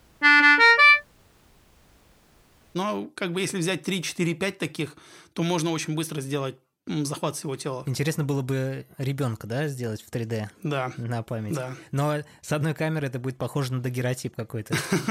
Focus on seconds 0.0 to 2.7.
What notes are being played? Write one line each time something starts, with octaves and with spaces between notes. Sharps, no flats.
D4
D4
A#4
D5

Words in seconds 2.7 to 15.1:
Но как бы если взять 3, 4, 5 таких, то можно очень быстро сделать захват всего тела. Интересно было бы ребенка, да, сделать в 3D да. на память. Да. Но с одной камеры это будет похоже на дагеротип какой-то.